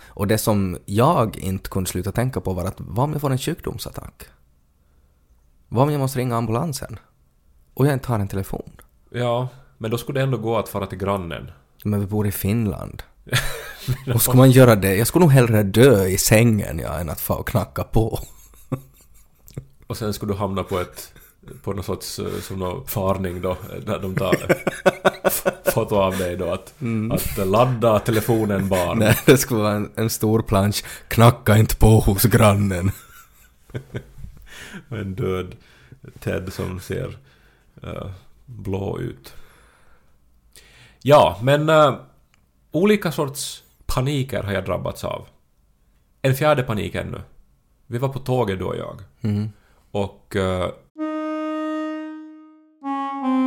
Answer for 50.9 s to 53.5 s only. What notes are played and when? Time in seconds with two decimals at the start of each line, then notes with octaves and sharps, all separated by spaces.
50.98 D#4
52.84 C#4
53.22 C4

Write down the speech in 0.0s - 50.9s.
Och det som jag inte kunde sluta tänka på var att vad om jag får en sjukdomsattack? Vad om jag måste ringa ambulansen? Och jag inte har en telefon? Ja, men då skulle det ändå gå att fara till grannen. Men vi bor i Finland. Och ska man göra det? Jag skulle nog hellre dö i sängen ja, än att få knacka på. Och sen skulle du hamna på ett på någon sorts eh, som någon farning då, där de tar f- foto av dig då att, att ladda telefonen barn. Nej, det skulle vara en, en stor plansch. Knacka inte på hos grannen. En död Ted som ser eh, blå ut. Ja, men eh, olika sorts paniker har jag drabbats av. En fjärde panik ännu. Vi var på tåget då jag. Och eh,